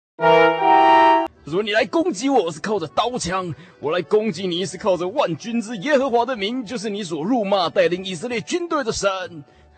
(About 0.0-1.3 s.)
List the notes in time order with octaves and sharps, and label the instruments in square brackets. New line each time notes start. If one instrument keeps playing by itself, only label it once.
[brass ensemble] E3 A#4
E4 F#4 G4 F#5 G5 A#5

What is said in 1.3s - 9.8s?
他说：“你来攻击我是靠着刀枪，我来攻击你是靠着万军之耶和华的名，就是你所辱骂带领以色列军队的神。”